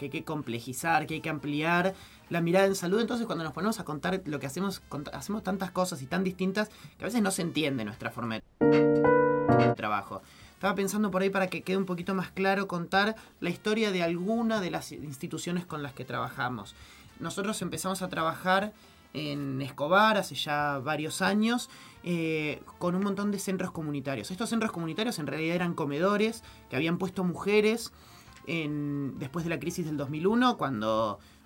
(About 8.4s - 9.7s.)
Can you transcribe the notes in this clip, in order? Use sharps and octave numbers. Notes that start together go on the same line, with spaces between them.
D3 A#3 D4 A#4
B4
B2 A#3 D4